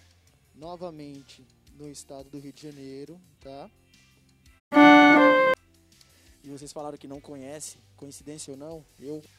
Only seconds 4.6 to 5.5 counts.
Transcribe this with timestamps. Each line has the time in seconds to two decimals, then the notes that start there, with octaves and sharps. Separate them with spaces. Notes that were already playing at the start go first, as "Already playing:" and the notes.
4.74 D4 F#5
5.19 C5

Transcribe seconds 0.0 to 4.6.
Novamente no estado do Rio de Janeiro, tá?